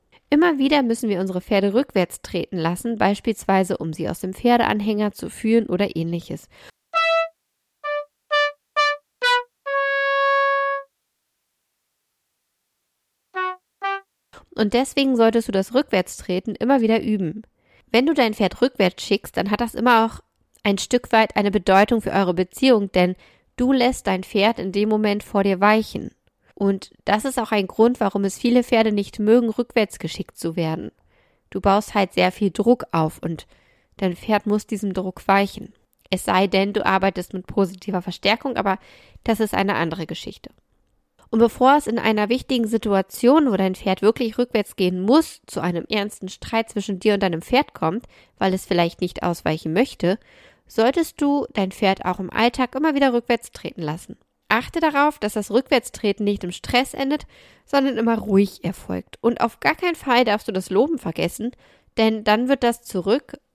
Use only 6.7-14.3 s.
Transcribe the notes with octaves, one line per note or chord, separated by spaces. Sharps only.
E5
D5
D5
D5
B4
C#5
F#4
G4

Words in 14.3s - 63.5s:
Und deswegen solltest du das Rückwärtstreten immer wieder üben. Wenn du dein Pferd rückwärts schickst, dann hat das immer auch ein Stück weit eine Bedeutung für eure Beziehung, denn du lässt dein Pferd in dem Moment vor dir weichen. Und das ist auch ein Grund, warum es viele Pferde nicht mögen, rückwärts geschickt zu werden. Du baust halt sehr viel Druck auf und dein Pferd muss diesem Druck weichen. Es sei denn, du arbeitest mit positiver Verstärkung, aber das ist eine andere Geschichte. Und bevor es in einer wichtigen Situation, wo dein Pferd wirklich rückwärts gehen muss, zu einem ernsten Streit zwischen dir und deinem Pferd kommt, weil es vielleicht nicht ausweichen möchte, solltest du dein Pferd auch im Alltag immer wieder rückwärts treten lassen. Achte darauf, dass das Rückwärtstreten nicht im Stress endet, sondern immer ruhig erfolgt. Und auf gar keinen Fall darfst du das Loben vergessen, denn dann wird das zurück,